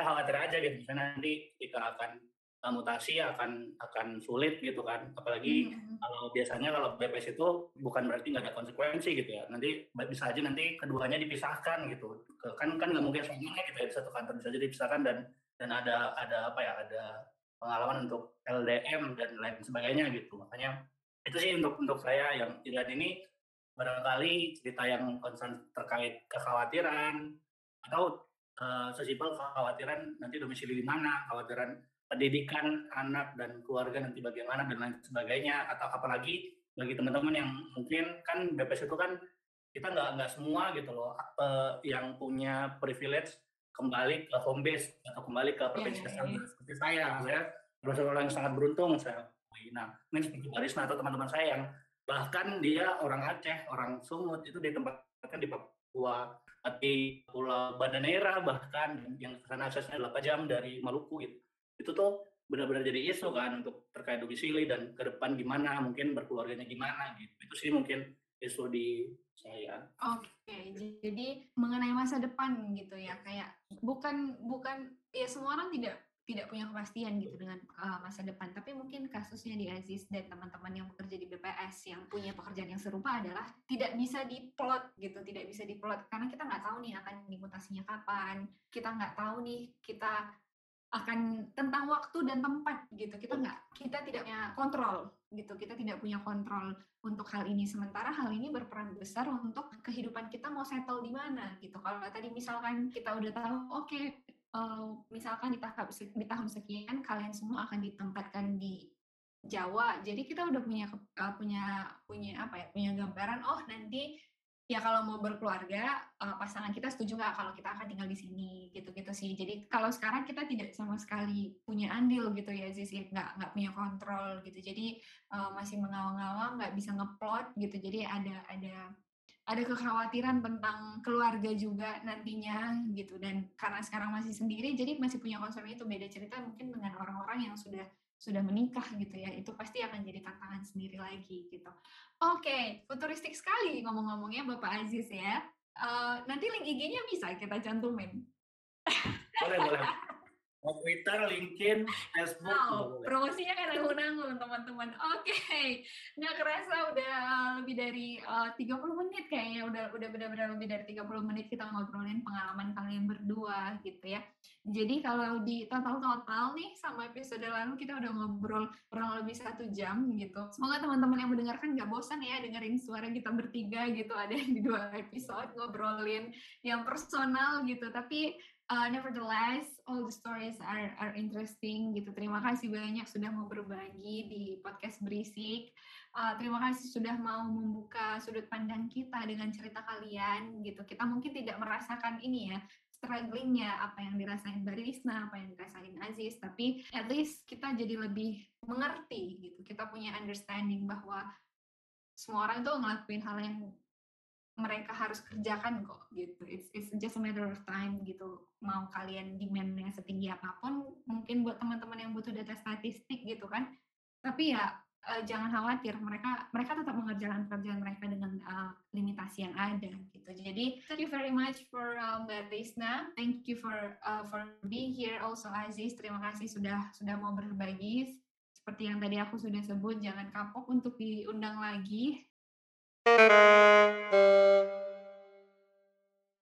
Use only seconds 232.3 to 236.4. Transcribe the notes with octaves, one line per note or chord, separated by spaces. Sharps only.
A#3
A3
G#3
G3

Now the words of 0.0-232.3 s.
khawatir aja gitu misalnya nanti ketika akan eh, mutasi akan akan sulit gitu kan. Apalagi Mhm. kalau biasanya kalau BPS itu bukan berarti nggak ada konsekuensi gitu ya. Nanti bisa aja nanti keduanya dipisahkan gitu. Kan kan nggak mungkin semuanya gitu ya. Di satu kantor bisa jadi dipisahkan dan dan ada ada apa ya ada pengalaman untuk LDM dan lain sebagainya gitu. Makanya itu sih untuk untuk saya yang tidak ini barangkali cerita yang concern terkait kekhawatiran atau eh, sesimpel kekhawatiran nanti domisili di mana kekhawatiran pendidikan anak dan keluarga nanti bagaimana dan lain sebagainya atau apalagi bagi teman-teman yang mungkin kan BPS itu kan kita nggak nggak semua gitu loh eh, yang punya privilege kembali ke home base atau kembali ke provinsi iya, asal iya. seperti saya saya termasuk orang yang sangat beruntung saya nah ini seperti Barisna atau teman-teman saya yang bahkan dia orang Aceh orang Sumut itu ditempatkan di Papua di Pulau Banda Neira bahkan yang ke sana aksesnya 8 jam dari Maluku gitu itu tuh benar-benar jadi isu kan untuk terkait domisili dan ke depan gimana mungkin berkeluarganya gimana gitu itu sih mungkin isu di saya. Oke, jadi mengenai masa depan gitu ya kayak bukan bukan ya semua orang tidak tidak punya kepastian gitu dengan uh, masa depan. Tapi mungkin kasusnya di Aziz dan teman-teman yang bekerja di BPS yang punya pekerjaan yang serupa adalah tidak bisa diplot gitu, tidak bisa diplot karena kita nggak tahu nih akan dimutasinya kapan, kita nggak tahu nih kita akan tentang waktu dan tempat gitu. Kita nggak kita tidak punya kontrol gitu. Kita tidak punya kontrol untuk hal ini. Sementara hal ini berperan besar untuk kehidupan kita mau settle di mana gitu. Kalau tadi misalkan kita udah tahu oke okay, uh, misalkan di tahap di tahun sekian kalian semua akan ditempatkan di Jawa. Jadi kita udah punya uh, punya punya apa ya punya gambaran oh nanti ya kalau mau berkeluarga uh, pasangan kita setuju nggak kalau kita akan tinggal di sini? Gitu-gitu sih. Jadi kalau sekarang kita tidak sama sekali punya andil gitu ya sih nggak nggak punya kontrol gitu. Jadi uh, masih mengawang-awang nggak bisa ngeplot gitu. Jadi ada ada ada kekhawatiran tentang keluarga juga nantinya gitu. Dan karena sekarang masih sendiri jadi masih punya konsep itu. Beda cerita mungkin dengan orang-orang yang sudah sudah menikah gitu ya itu pasti akan jadi tantangan sendiri lagi gitu. Oke okay, futuristik sekali ngomong-ngomongnya bapak Aziz ya. Uh, nanti link IG-nya bisa kita cantumin. Boleh boleh Mau Twitter, LinkedIn, Facebook. Oh, promosinya kan nanggung-nanggung teman-teman. Oke, okay. nggak kerasa udah lebih dari uh, 30 menit kayaknya. Udah udah benar-benar lebih dari 30 menit kita ngobrolin pengalaman kalian berdua gitu ya. Jadi kalau di total-total nih sama episode lalu kita udah ngobrol kurang lebih satu jam gitu. Semoga teman-teman yang mendengarkan nggak bosan ya dengerin suara kita bertiga gitu. Ada yang di dua episode ngobrolin yang personal gitu. Tapi uh, nevertheless all the stories are are interesting gitu. Terima kasih banyak sudah mau berbagi di podcast berisik. Uh, terima kasih sudah mau membuka sudut pandang kita dengan cerita kalian gitu. Kita mungkin tidak merasakan ini ya strugglingnya apa yang dirasain Barisna, apa yang dirasain Aziz, tapi at least kita jadi lebih mengerti gitu. Kita punya understanding bahwa semua orang tuh ngelakuin hal yang mereka harus kerjakan kok gitu. It's, it's just a matter of time gitu. Mau kalian demand yang setinggi apa pun, mungkin buat teman-teman yang butuh data statistik gitu kan. Tapi ya uh, jangan khawatir, mereka mereka tetap mengerjakan pekerjaan mereka dengan uh, limitasi yang ada gitu. Jadi thank you very much for um, Mbak Rizna. Thank you for uh, for being here also Aziz. Terima kasih sudah sudah mau berbagi seperti yang tadi aku sudah sebut, jangan kapok untuk diundang lagi